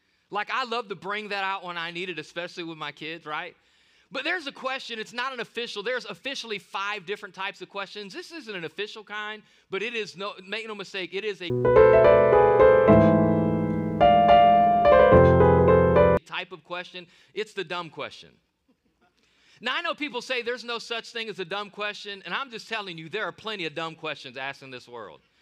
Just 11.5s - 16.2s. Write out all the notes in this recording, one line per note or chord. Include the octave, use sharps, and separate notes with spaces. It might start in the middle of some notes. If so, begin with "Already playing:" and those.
Already playing: B2 B3
B4
A4 C5
E5
B4 D5
G#4 B4
A4 C5
G#2 E3 A3 C5 E5
D5 F5
D5 F5
D5
C5
B4 D5
F2 C3 F3 A4 C5
G#4 B4
B4
A4 C5
B4 D5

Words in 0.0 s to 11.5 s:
Like, I love to bring that out when I need it, especially with my kids, right? But there's a question, it's not an official. There's officially five different types of questions. This isn't an official kind, but it is no, make no mistake, it is a